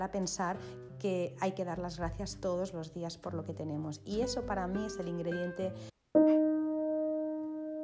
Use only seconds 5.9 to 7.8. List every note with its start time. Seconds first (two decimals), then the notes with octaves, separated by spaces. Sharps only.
6.15 D#4